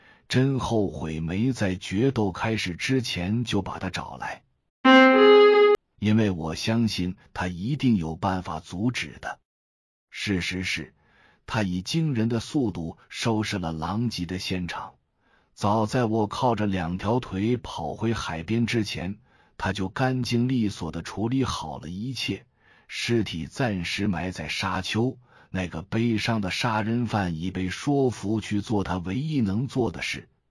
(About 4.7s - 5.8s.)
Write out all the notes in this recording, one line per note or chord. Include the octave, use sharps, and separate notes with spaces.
C4
G#4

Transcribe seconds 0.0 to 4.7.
真后悔没在决斗开始之前就把他找来，